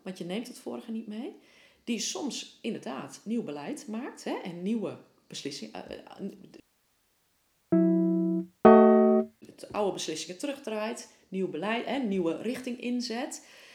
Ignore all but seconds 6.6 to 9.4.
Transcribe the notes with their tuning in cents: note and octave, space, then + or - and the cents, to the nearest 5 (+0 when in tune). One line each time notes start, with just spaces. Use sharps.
F#3 -30 E4 +0
A3 +20 F#4 +30 D#5 +20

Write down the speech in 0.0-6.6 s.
Want je neemt het vorige niet mee die soms inderdaad nieuw beleid maakt hè, en nieuwe beslissingen, eh, eh,